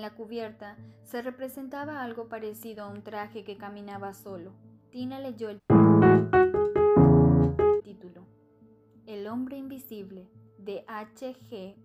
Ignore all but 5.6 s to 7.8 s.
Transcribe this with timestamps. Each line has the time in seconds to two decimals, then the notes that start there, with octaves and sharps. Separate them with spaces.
5.70 A2 E3 G#3 G#4
6.02 F#4
6.33 F#4
6.54 G#4
6.76 G#4
6.96 E2 C#3 E3
7.59 G#4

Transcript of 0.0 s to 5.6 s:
la cubierta se representaba algo parecido a un traje que caminaba solo. Tina leyó el